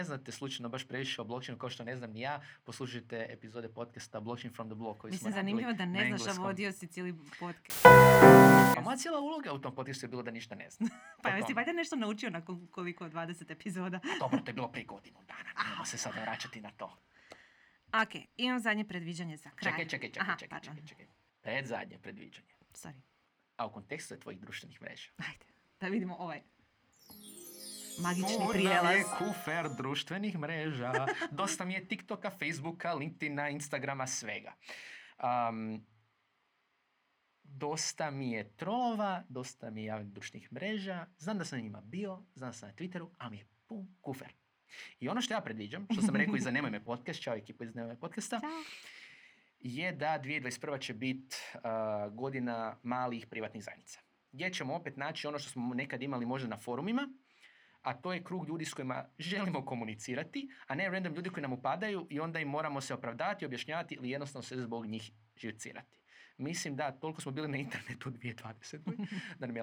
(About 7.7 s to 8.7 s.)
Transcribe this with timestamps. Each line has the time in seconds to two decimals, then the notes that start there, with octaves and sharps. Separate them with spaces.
7.85 C2 B4
8.21 C3 D#3 G3 A#3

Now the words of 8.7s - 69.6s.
Pa moja cijela uloga u tom podcastu je bilo da ništa ne znam. pa jesi tome. valjda nešto naučio nakon koliko 20 epizoda? Dobro, to je bilo prije godinu dana, nemamo se sada vraćati na to. ok, imam zadnje predviđanje za kraj. Čekaj, čekaj, čekaj, Aha, čekaj, pardon. čekaj, čekaj. Pred zadnje predviđanje. Sorry. A u kontekstu je tvojih društvenih mreža. Ajde, da vidimo ovaj magični Moj prijelaz. je kufer društvenih mreža. Dosta mi je TikToka, Facebooka, LinkedIna, Instagrama, svega. Um, dosta mi je trolova, dosta mi je javnih društvenih mreža. Znam da sam njima bio, znam da sam na Twitteru, ali mi je pun kufer. I ono što ja predviđam, što sam rekao i za Nemoj me podcast, čao ekipa iz Nemoj me podcasta. Je da 2021. će biti godina malih privatnih zajednica. Gdje ćemo opet naći ono što smo nekad imali možda na forumima, a to je krug ljudi s kojima želimo komunicirati, a ne random ljudi koji nam upadaju i onda im moramo se opravdavati, objašnjavati ili jednostavno se zbog njih živcirati. Mislim da toliko smo bili na internetu u 2020. da nam je